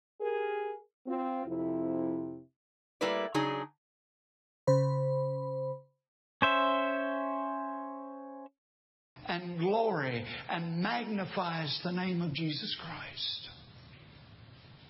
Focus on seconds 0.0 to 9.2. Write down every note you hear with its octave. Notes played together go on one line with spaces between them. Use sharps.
G4 G#4 A#4
C4 F4
F2 C3 E4
G3 A3 A#3 E4 B4 D5
C#3 F#3 D4 D#4 G#4
C#3 C5 B5
C#4 C5 E5